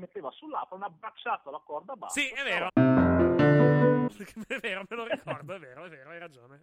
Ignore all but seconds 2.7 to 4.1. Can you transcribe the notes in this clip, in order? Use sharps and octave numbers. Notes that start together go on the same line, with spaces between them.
C3
F1
F3
D3
B3
B3